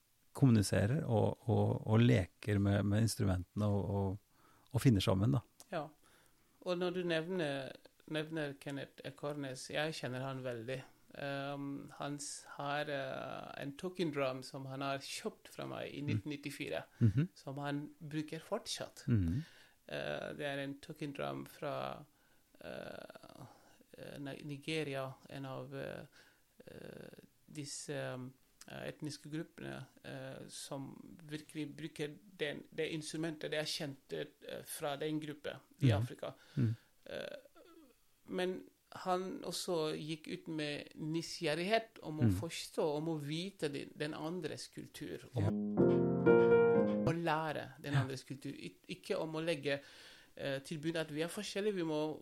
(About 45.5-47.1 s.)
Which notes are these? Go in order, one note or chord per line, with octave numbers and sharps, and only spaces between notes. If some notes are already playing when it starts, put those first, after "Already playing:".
Already playing: G#2 G#3
F2 C3 F3 A#3
A#2 F3 A#3 A#4
A#4
G#2 G#3 C5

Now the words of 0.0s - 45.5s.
kommuniserer og, og, og leker med, med instrumentene og, og, finner sammen, da. ja. Og når du nevner, nevner Kenneth Ekornes, jeg kjenner han veldig. Um, han har uh, en token drum som han har kjøpt fra meg i 1994, Mhm. som han bruker fortsatt. Mm Eh, det er en token fra eh, eh, Nigeria, en av eh, eh, disse eh, etniske gruppene eh, som virkelig bruker den, det instrumentet det er kjent eh, fra den gruppen i Mhm. Afrika. Mm. Eh, men han også gikk ut med nysgjerrighet om å Mm. forstå, om å vite den, andres kultur, om Ja.